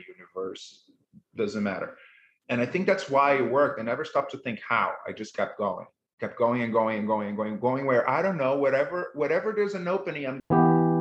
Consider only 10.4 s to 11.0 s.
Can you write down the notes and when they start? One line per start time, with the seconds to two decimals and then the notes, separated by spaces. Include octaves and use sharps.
10.50 E3 B3 G4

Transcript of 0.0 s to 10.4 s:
universe, doesn't matter. And I think that's why it worked. I never stopped to think how. I just kept going, kept going and going and going and going, going where I don't know, whatever, whatever there's an opening, I'm